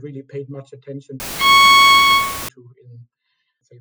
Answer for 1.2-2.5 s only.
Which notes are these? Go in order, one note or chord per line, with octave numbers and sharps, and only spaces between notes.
C#6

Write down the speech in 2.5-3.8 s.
to in, say,